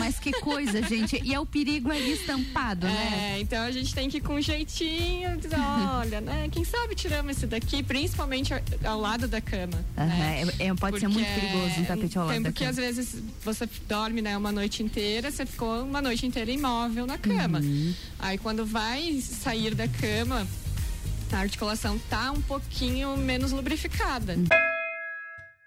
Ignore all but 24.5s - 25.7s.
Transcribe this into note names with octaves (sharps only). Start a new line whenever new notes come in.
E5 G#6 C7 D#7